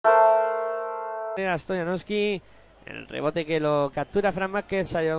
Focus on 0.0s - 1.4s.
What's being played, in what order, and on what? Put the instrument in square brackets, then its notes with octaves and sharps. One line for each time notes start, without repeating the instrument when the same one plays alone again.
[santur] A3 A#4 C5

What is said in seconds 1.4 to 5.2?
Era Stojanowski. El rebote que lo captura Fran Márquez. Ha